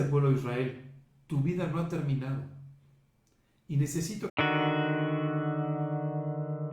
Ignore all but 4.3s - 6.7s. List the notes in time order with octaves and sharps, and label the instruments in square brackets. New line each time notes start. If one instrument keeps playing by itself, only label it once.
[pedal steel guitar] D3 D#3 F#4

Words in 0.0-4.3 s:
al pueblo de Israel, tu vida no ha terminado y necesito